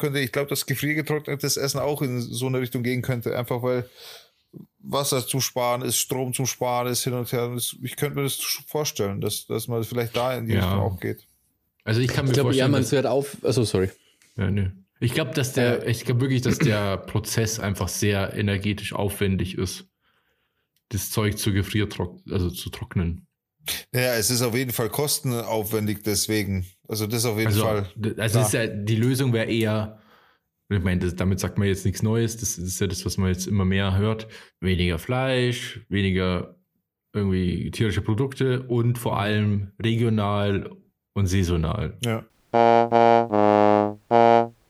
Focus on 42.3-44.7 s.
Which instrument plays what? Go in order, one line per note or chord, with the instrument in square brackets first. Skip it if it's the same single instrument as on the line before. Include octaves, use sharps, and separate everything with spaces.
[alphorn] A#2
A#2
G#2
A#2